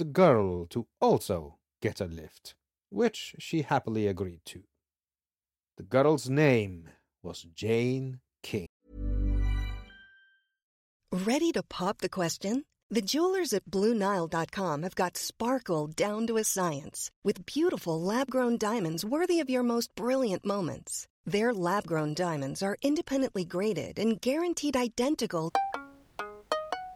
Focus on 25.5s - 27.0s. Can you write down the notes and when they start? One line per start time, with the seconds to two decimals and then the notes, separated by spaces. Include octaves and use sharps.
25.55 G5
25.74 C#4
26.19 G#3
26.52 D#5
26.72 F#5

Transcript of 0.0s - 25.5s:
girl to also get a lift, which she happily agreed to. The girl's name was Jane King. Ready to pop the question? The jewelers at BlueNile.com have got sparkle down to a science with beautiful lab grown diamonds worthy of your most brilliant moments. Their lab grown diamonds are independently graded and guaranteed identical